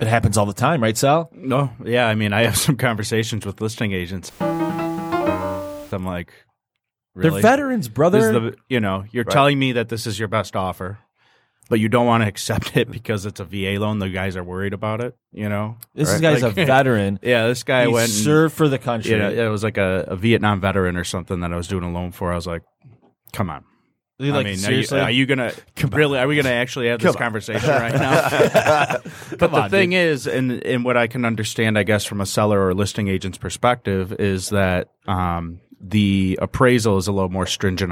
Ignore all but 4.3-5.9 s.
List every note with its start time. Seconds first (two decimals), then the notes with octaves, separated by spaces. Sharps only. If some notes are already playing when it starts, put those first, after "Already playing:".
4.40 E3 D4
4.60 D#4
4.69 E3
4.79 E4
4.98 E3
5.12 F4
5.21 D4
5.26 F#2 D#4
5.41 D4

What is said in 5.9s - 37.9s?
I'm like, Really? They're veterans, brother. This is the, you know, you're telling me that this is your best offer, but you don't want to accept it because it's a VA loan. The guys are worried about it. You know, this Right? guy's Like- a veteran. Yeah, this guy he went and- served for the country. You know, it was like a, a Vietnam veteran or something that I was doing a loan for. I was like, come on. You're I like, mean, are you, are you gonna really? Are we gonna actually have this conversation right now? but the on, thing is, and and what I can understand, I guess, from a seller or listing agent's perspective, is that um, the appraisal is a little more stringent